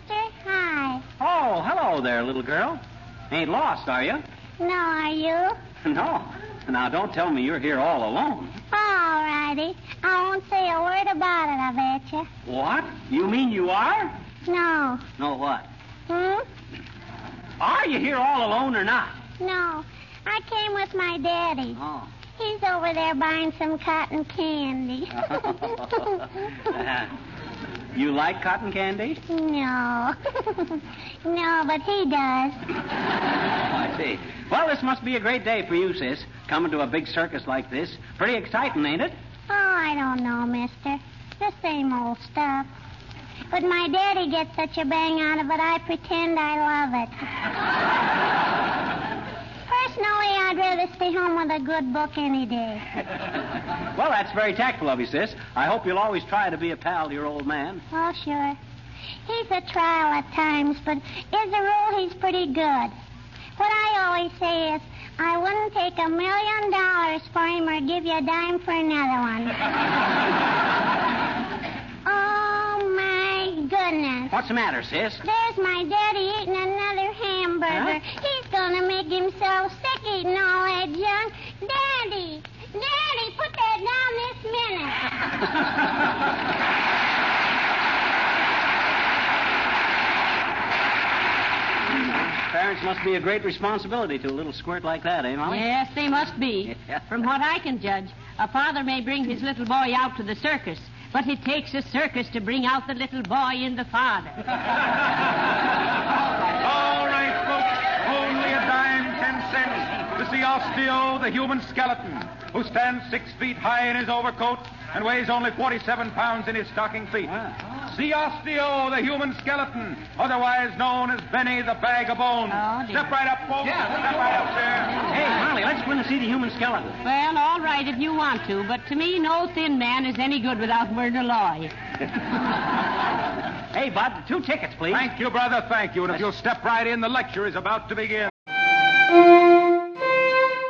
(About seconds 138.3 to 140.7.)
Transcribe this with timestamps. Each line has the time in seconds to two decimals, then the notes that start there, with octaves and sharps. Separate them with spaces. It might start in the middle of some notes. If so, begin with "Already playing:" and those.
138.52 G5
139.11 F4
139.99 C5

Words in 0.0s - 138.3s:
mister. Hi. Oh, hello there, little girl. Ain't lost, are you? No, are you? No. Now, don't tell me you're here all alone. All righty. I won't say a word about it, I bet you. What? You mean you are? No. No, what? Hmm? Are you here all alone or not? No. I came with my daddy. Oh. He's over there buying some cotton candy. Uh-huh. you like cotton candy? no. no, but he does. Oh, I see. Well, this must be a great day for you, sis. Coming to a big circus like this. Pretty exciting, ain't it? Oh, I don't know, mister. The same old stuff. But my daddy gets such a bang out of it, I pretend I love it. Personally, I'd rather stay home with a good book any day. Well, that's very tactful of you, sis. I hope you'll always try to be a pal to your old man. Oh, sure. He's a trial at times, but as a rule, he's pretty good. What I always say is, I wouldn't take a million dollars for him or give you a dime for another one. my goodness. What's the matter, sis? There's my daddy eating another hamburger. He's gonna make himself sick eating all that junk. Daddy, Daddy, put that down this minute. Parents must be a great responsibility to a little squirt like that, eh, Molly? Yes, they must be. From what I can judge, a father may bring his little boy out to the circus, but it takes a circus to bring out the little boy in the father. All right, folks. Only a dime, ten cents to see Osteo, the human skeleton, who stands six feet high in his overcoat and weighs only 47 pounds in his stocking feet. See Osteo, the human skeleton, otherwise known as Benny the Bag of Bones. Oh, dear. Step right up, folks. Yeah, Step right up there. Hey, Molly, let's go in and see the human skeleton. Well, all right if you want to, but to me, no thin man is any good without Myrna Loy. Hey, Bud, two tickets, please. Thank you, brother. Thank you. And if you'll step right in, the lecture is about to begin.